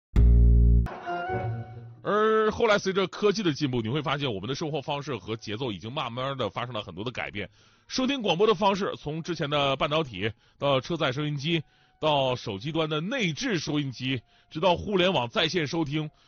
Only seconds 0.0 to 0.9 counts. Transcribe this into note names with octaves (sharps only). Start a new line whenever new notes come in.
A#1